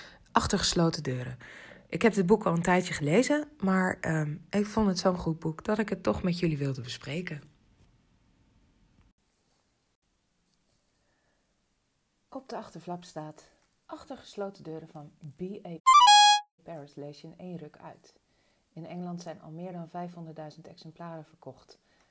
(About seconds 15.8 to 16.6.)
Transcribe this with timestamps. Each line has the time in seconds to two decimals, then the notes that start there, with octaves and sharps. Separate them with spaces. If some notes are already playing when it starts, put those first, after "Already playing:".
15.87 C6
15.94 D6
16.00 B5
16.07 G#5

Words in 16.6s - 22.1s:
Paris lees je in één ruk uit. In Engeland zijn al meer dan 500.000 exemplaren verkocht.